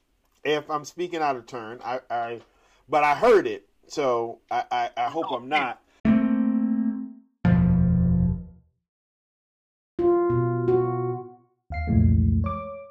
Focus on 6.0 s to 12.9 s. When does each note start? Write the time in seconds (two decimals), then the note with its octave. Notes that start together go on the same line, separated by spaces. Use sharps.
6.05 A3 A#3 C4
7.45 F1 D#2 B2 F3
9.99 F4
10.30 B2
10.68 F#4
11.70 D#2 F5 C7
11.87 C2 F2 A#2 E3 G#3 A3
12.44 C#5 D6